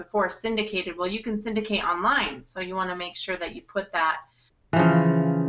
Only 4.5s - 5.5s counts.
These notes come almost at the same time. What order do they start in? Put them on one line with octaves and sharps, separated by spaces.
E3 F3 C#3